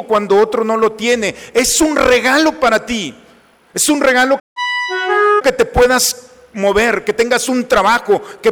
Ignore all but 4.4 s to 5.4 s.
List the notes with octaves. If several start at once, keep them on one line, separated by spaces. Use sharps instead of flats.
B5
F#4
G#4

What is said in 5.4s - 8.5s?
que te puedas mover, que tengas un trabajo, que